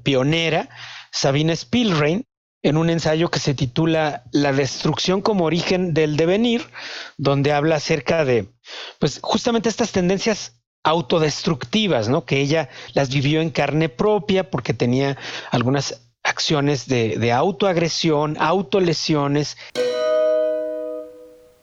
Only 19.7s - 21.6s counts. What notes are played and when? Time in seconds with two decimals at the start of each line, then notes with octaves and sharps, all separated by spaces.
19.75 D#4 B4 D#5